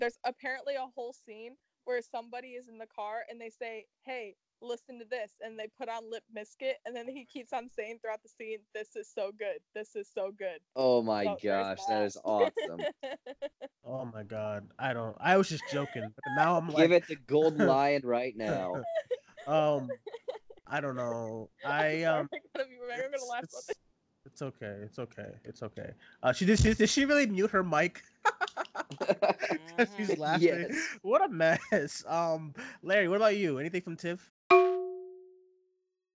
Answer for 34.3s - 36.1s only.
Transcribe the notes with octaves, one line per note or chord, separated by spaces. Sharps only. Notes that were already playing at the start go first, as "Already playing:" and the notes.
F#4 F5 C#6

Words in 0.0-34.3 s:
There's apparently a whole scene where somebody is in the car and they say, "Hey, listen to this," and they put on Limp Bizkit, and then he keeps on saying throughout the scene, "This is so good. This is so good." Oh my So there's gosh, that is awesome. Oh my god, I don't. I was just joking, but now I'm like, Give it the golden lion right now. um, I don't know. I um, I'm gonna, be, I'm gonna laugh it's. It's okay. It's okay. It's okay. Uh, she did. She, did she really mute her mic? 'Cause She's Mhm. laughing. Yes. What a mess. Um, Larry, what about you? Anything from Tiff?